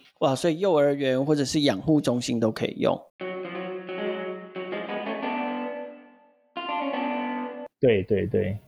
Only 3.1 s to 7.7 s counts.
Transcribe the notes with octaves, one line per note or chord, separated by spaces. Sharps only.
F#3
F3
F#3
F#3
G#3
F#3
F#3
F3 G#3
G#3 B3
A3 C#4
B3 D4
F4
D4
C#4
B3 D4